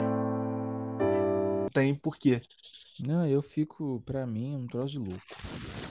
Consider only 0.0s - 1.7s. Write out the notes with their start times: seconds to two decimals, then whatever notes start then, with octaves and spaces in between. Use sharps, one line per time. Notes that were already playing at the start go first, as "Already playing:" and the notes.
Already playing: A2 A3 C4 D5
1.00 G2 G3 E4 D5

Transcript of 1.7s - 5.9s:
tem porquê. Não, eu fico, pra mim, é um troço de louco.